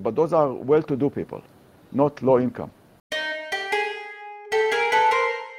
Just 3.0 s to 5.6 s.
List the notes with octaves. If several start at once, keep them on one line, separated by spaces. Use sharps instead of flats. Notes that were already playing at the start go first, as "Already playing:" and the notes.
D#4
G4
G#4
G4 A4
G#4 A#4
A4 B4
A#4 C5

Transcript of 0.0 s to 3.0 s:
but those are well-to-do people, not low income.